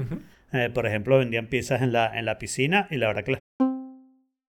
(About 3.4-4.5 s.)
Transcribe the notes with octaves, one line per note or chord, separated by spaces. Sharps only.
C4